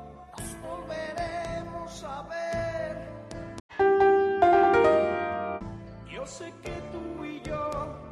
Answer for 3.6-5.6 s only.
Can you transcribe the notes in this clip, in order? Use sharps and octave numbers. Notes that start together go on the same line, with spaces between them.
G4
G4
F4
G4
G4
A#4
D#5